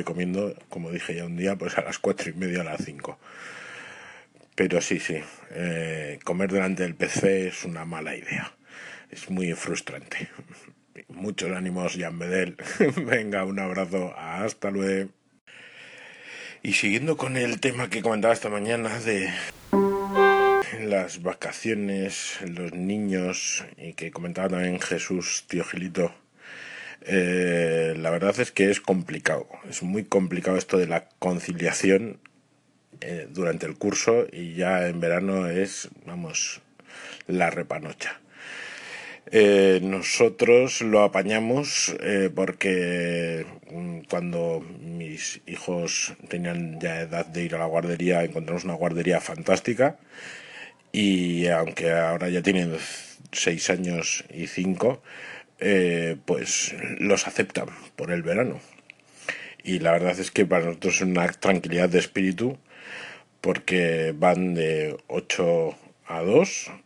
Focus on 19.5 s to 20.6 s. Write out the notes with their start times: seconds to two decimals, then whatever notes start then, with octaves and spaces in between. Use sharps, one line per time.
19.73 G3
20.15 G4 C5